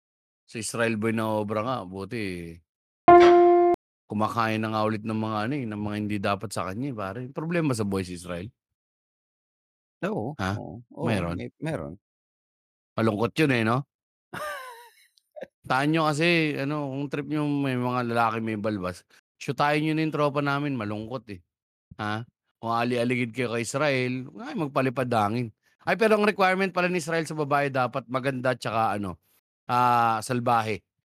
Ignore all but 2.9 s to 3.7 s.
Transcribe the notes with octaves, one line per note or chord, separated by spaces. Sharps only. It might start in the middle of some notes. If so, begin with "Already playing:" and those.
F4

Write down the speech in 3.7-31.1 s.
kumakain na nga ulit ng mga ano eh, ng mga hindi dapat sa kanya, eh, pare. Problema sa boys Israel. Oo. Ha? oo, oo, Meron? may- meron. Malungkot yun eh, no? Taan nyo kasi, ano, kung trip nyo may mga lalaki may balbas, shootahin nyo na yung tropa namin, malungkot eh. Ha? Kung ali-aligid kayo kay Israel, ay, magpalipad hangin. Ay, pero ang requirement pala ni Israel sa babae dapat maganda tsaka ano, ah, salbahe.